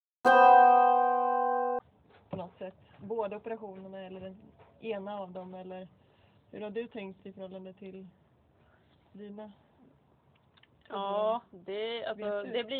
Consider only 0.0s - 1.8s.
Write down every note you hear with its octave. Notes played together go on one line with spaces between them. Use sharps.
B3 C5 G5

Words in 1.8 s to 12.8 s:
på något sätt? Båda operationerna eller den ena av dem eller hur har du tänkt i förhållande till dina? Ja, det, alltså, det blir